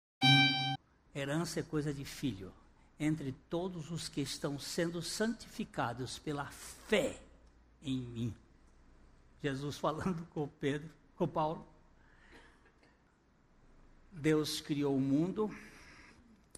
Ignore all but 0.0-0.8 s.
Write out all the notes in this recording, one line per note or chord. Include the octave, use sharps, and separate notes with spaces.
C#3 G5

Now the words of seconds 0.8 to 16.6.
Herança é coisa de filho. Entre todos os que estão sendo santificados pela fé em mim. Jesus falando com Pedro, com Paulo. Deus criou o mundo,